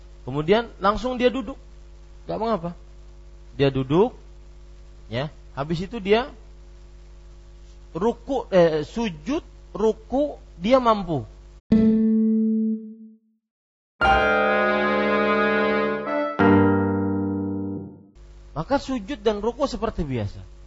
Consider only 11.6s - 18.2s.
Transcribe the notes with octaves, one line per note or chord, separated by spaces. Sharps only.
A3
D2 G#3 G5 F6
D4 A4 E5
G2 A#3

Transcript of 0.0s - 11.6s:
Kemudian langsung dia duduk. Gak mengapa. Dia duduk, ya. Habis itu dia ruku, eh, sujud, ruku, dia mampu.